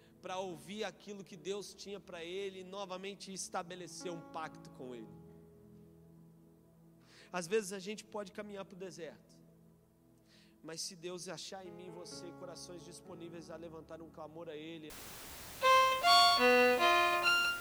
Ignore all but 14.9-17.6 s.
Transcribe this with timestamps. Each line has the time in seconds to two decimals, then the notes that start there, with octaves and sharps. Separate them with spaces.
15.62 C5
16.03 F5 C#6
16.39 B3
16.79 F4 D#5
17.23 F6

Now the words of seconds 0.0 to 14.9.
para ouvir aquilo que Deus tinha para ele e novamente estabelecer um pacto com ele. Às vezes a gente pode caminhar para o deserto, mas se Deus achar em mim você corações disponíveis a levantar um clamor a Ele,